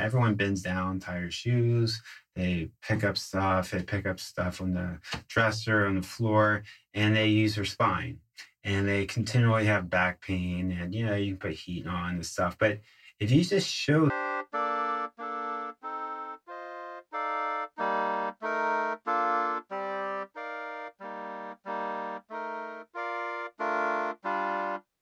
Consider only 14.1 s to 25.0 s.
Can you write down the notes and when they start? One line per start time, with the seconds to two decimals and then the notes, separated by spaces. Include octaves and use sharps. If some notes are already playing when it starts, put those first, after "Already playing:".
Already playing: D4 G4 C5
14.53 A#3 D4 A4 D5
15.18 A#3 D4 A4
15.82 C4 D#4 A4
16.47 F4 C5 D#5
17.12 D#4 A4 D5 F5
17.77 G3 A#3 D#4
18.42 A3 D#4 A#4
19.06 A#3 D4 F4 A4
19.71 G3 C4 G4 D5
20.35 D#4 A#4 D5 F5
21.00 G3 A#3 D#4
21.65 G3 A#3 D#4
22.30 A3 D#4 A#4
22.94 F4 A#4 D5 F5
23.59 A3 D4 F4 A#4
24.24 G3 D4 F4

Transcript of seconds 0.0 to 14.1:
everyone bends down, tie their shoes, they pick up stuff, they pick up stuff on the dresser, on the floor, and they use their spine. And they continually have back pain, and you know, you can put heat on and stuff. But if you just show